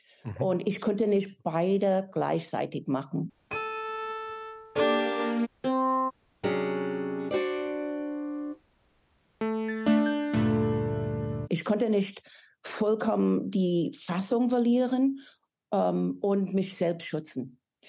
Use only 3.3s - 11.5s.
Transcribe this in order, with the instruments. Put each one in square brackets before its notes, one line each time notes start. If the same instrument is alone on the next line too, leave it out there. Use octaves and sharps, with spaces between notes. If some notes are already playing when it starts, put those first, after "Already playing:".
[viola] A4 [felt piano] D#7
[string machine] A#3 [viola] D4 G4 [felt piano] A4 D5
[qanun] C4
[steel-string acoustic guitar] C3 F#3 C#4 D4 G#4
D4 F#4 C5 D5
[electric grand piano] A3
[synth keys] A6
[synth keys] A3 E5 [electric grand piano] D4
[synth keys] G6
[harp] D2 G2 A#2 [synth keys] A3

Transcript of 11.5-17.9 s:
Ich konnte nicht vollkommen die Fassung verlieren ähm, und mich selbst schützen.